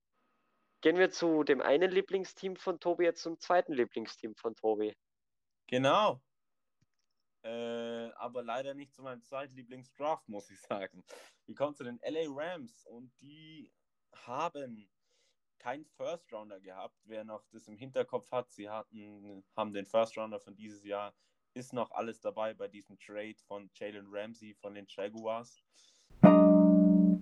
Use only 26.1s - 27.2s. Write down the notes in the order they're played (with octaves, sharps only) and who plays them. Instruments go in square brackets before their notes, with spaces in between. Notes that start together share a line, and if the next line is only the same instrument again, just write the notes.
[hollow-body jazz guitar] F#3 G#3 D4 D#5 F5 A#5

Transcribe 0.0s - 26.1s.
Gehen wir zu dem einen Lieblingsteam von Tobi, jetzt zum zweiten Lieblingsteam von Tobi. Genau. Äh, aber leider nicht zu meinem zweitlieblingsdraft, muss ich sagen. Wir kommen zu den LA Rams und die haben keinen First Rounder gehabt. Wer noch das im Hinterkopf hat, sie hatten, haben den First Rounder von dieses Jahr, ist noch alles dabei bei diesem Trade von Jalen Ramsey von den Jaguars.